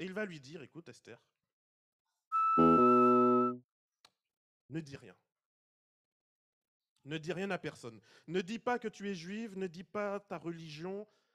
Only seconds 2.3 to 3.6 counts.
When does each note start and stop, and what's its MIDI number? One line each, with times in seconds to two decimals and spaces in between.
2.32 3.48 88
2.57 2.73 40
2.77 3.53 47